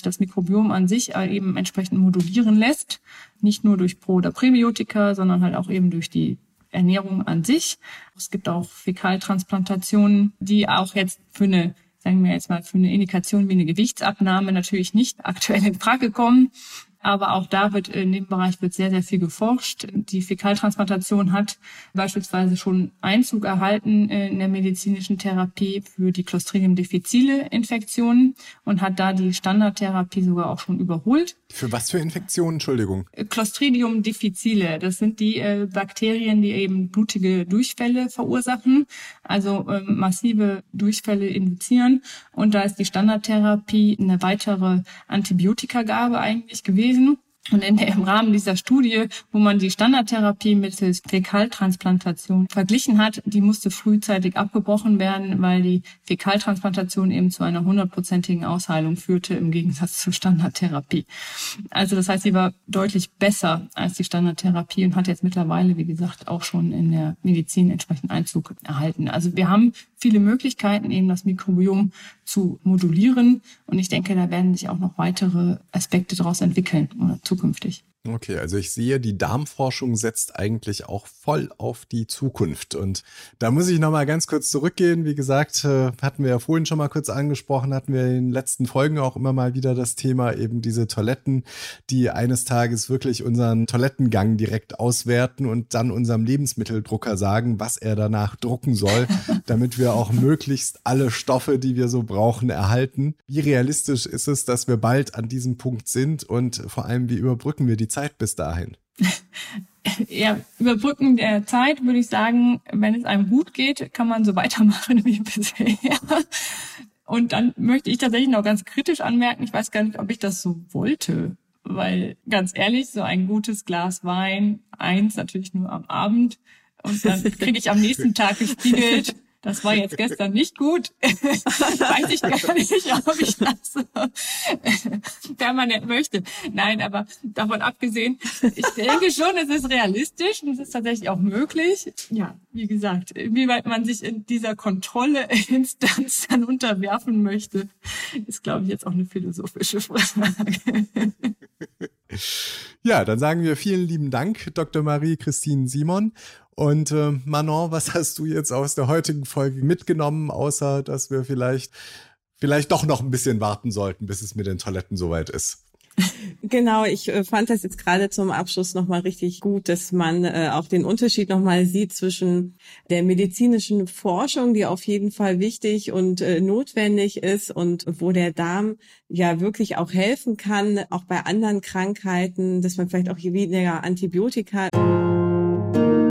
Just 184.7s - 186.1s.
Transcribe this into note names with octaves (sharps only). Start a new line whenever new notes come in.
G#2 F3 G#3
D#3 A#3 D#4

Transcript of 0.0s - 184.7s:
das Mikrobiom an sich eben entsprechend modulieren lässt, nicht nur durch Pro- oder Präbiotika, sondern halt auch eben durch die Ernährung an sich. Es gibt auch Fäkaltransplantationen, die auch jetzt für eine sagen wir jetzt mal für eine Indikation wie eine Gewichtsabnahme natürlich nicht aktuell in Frage kommen. Aber auch da wird in dem Bereich wird sehr, sehr viel geforscht. Die Fäkaltransplantation hat beispielsweise schon Einzug erhalten in der medizinischen Therapie für die Clostridium difficile Infektionen und hat da die Standardtherapie sogar auch schon überholt. Für was für Infektionen, Entschuldigung? Clostridium difficile, das sind die äh, Bakterien, die eben blutige Durchfälle verursachen, also ähm, massive Durchfälle induzieren. Und da ist die Standardtherapie eine weitere Antibiotikagabe eigentlich gewesen. Und in der, im Rahmen dieser Studie, wo man die Standardtherapie mittels Fäkaltransplantation verglichen hat, die musste frühzeitig abgebrochen werden, weil die Fäkaltransplantation eben zu einer hundertprozentigen Ausheilung führte im Gegensatz zur Standardtherapie. Also das heißt, sie war deutlich besser als die Standardtherapie und hat jetzt mittlerweile, wie gesagt, auch schon in der Medizin entsprechend Einzug erhalten. Also wir haben viele Möglichkeiten, eben das Mikrobiom zu modulieren. Und ich denke, da werden sich auch noch weitere Aspekte daraus entwickeln oder zukünftig. Okay, also ich sehe, die Darmforschung setzt eigentlich auch voll auf die Zukunft. Und da muss ich nochmal ganz kurz zurückgehen. Wie gesagt, äh, hatten wir ja vorhin schon mal kurz angesprochen, hatten wir in den letzten Folgen auch immer mal wieder das Thema eben diese Toiletten, die eines Tages wirklich unseren Toilettengang direkt auswerten und dann unserem Lebensmitteldrucker sagen, was er danach drucken soll, damit wir auch möglichst alle Stoffe, die wir so brauchen, erhalten. Wie realistisch ist es, dass wir bald an diesem Punkt sind und vor allem, wie überbrücken wir die Zeit bis dahin? ja, überbrücken der Zeit würde ich sagen, wenn es einem gut geht, kann man so weitermachen wie bisher. Und dann möchte ich tatsächlich noch ganz kritisch anmerken, ich weiß gar nicht, ob ich das so wollte. Weil ganz ehrlich, so ein gutes Glas Wein, eins natürlich nur am Abend, und dann kriege ich am nächsten Tag gespiegelt, das war jetzt gestern nicht gut. Weiß ich gar nicht, ob ich das permanent möchte. Nein, aber davon abgesehen, ich denke schon, es ist realistisch und es ist tatsächlich auch möglich. Ja, wie gesagt, wie weit man sich in dieser Kontrolle-Instanz dann unterwerfen möchte, ist, glaube ich, jetzt auch eine philosophische Frage. Ja, dann sagen wir vielen lieben Dank, Dr. Marie-Christine Simon. Und äh, Manon, was hast du jetzt aus der heutigen Folge mitgenommen, außer dass wir vielleicht, vielleicht doch noch ein bisschen warten sollten, bis es mit den Toiletten soweit ist? Genau, ich äh, fand das jetzt gerade zum Abschluss nochmal richtig gut, dass man äh, auch den Unterschied nochmal sieht zwischen der medizinischen Forschung, die auf jeden Fall wichtig und äh, notwendig ist und wo der Darm ja wirklich auch helfen kann, auch bei anderen Krankheiten, dass man vielleicht auch weniger Antibiotika